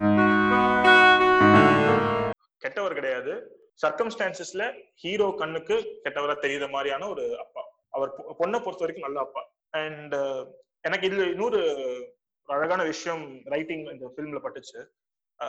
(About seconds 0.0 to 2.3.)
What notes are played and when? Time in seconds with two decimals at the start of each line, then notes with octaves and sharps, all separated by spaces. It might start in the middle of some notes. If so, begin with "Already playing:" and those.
Already playing: G#2
0.17 F#4
0.51 B3
0.85 F#4
1.19 F#4
1.41 G#2
1.52 A2 D3
1.87 A#3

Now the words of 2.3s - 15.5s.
கெட்டவர் கிடையாது. சர்க்கம்ஸ்டான்சஸ்ல ஹீரோ கண்ணுக்கு கெட்டவரா தெரியுற மாதிரியான ஒரு அப்பா. அவர் பொ- பொண்ணை பொறுத்த வரைக்கும் நல்ல அப்பா. அண்ட் எனக்கு இதுல இன்னொரு ஒரு அழகான விஷயம் ரைட்டிங் இந்த ஃபிலிம்ல பட்டுச்சு.